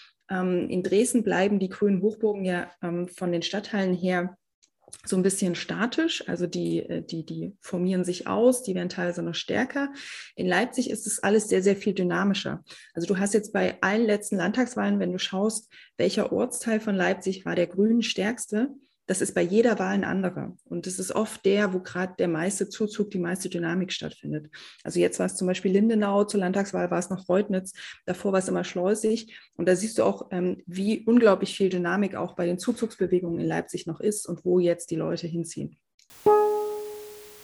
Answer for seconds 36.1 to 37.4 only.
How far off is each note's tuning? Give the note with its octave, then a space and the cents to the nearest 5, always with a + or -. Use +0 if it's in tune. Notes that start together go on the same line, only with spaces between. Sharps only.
G#4 +20